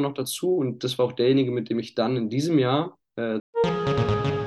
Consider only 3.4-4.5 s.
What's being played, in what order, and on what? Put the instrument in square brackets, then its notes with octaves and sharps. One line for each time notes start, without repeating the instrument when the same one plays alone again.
[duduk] A#4
[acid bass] F3 [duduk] G#4
[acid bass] C#3
A#2
G#2
C#3